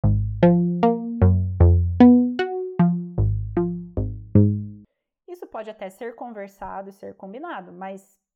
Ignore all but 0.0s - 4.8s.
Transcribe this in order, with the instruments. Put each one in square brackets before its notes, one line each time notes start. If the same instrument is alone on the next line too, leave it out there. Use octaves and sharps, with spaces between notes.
[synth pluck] G#1
F3
A#3
F#2
F2
B3
F#4
F3
G#1
F3
G#1
G#2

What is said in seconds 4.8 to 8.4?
Isso pode até ser conversado e ser combinado, mas